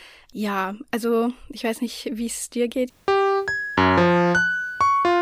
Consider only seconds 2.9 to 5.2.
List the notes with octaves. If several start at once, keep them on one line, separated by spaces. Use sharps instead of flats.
G4
G#6
F#2
F3
F#6
C#6
F4